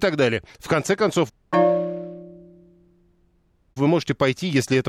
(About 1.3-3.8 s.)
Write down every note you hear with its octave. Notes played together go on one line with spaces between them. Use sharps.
F3 D#4 F4 D5 F5